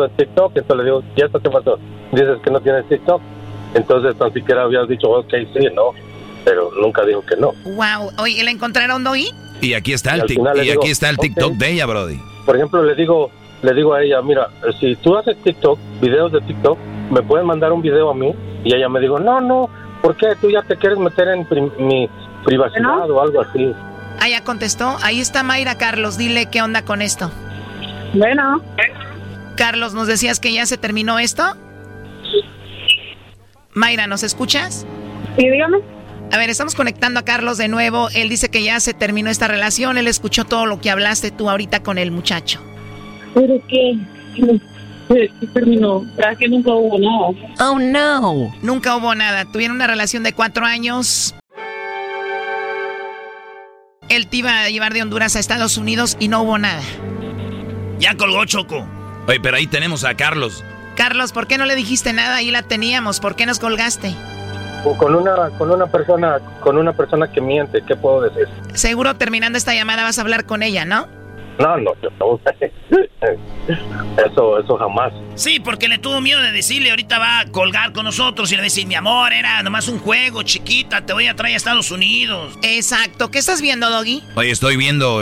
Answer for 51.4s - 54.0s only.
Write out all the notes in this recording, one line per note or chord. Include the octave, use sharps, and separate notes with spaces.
G4 A4 C#5 G5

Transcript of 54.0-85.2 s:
Él te iba a llevar de Honduras a Estados Unidos y no hubo nada. Ya colgó Choco. Oye, pero ahí tenemos a Carlos. Carlos, ¿por qué no le dijiste nada? Ahí la teníamos. ¿Por qué nos colgaste? O con una, con una persona, con una persona que miente, ¿qué puedo decir? Seguro terminando esta llamada vas a hablar con ella, ¿no? No, no, yo no. Eso, eso jamás. Sí, porque le tuvo miedo de decirle, ahorita va a colgar con nosotros y le va a decir, mi amor, era nomás un juego, chiquita, te voy a traer a Estados Unidos. Exacto. ¿Qué estás viendo, Doggy? Oye, estoy viendo